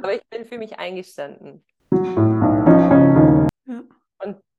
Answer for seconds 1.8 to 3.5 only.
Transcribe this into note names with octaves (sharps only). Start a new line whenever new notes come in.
F#3
A2
B1
F3 C#4 D#4
C#3 C#4 D#4
D#2 D#4 F4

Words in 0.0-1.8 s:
Aber ich bin für mich eingestanden.